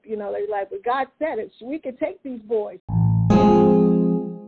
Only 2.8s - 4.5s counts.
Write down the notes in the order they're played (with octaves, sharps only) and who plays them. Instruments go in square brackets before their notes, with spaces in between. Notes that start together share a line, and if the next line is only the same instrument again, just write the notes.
[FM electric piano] A1
[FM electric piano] F3 C4 G#4 [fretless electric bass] G#3